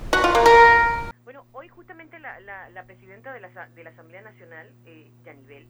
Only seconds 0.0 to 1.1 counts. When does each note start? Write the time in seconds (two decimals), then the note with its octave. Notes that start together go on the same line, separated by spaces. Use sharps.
0.13 F#4
0.24 F4
0.35 A#3
0.46 A#4